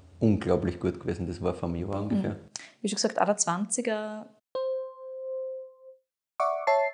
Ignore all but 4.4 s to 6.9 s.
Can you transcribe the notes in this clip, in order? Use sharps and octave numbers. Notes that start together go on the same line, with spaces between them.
C5
D5 E5 F#5 C#6 D6
C#5 E5 A5 C7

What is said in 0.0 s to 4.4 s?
unglaublich gut gewesen. Das war vor einem Jahr ungefähr. Wie schon gesagt, auch der 20er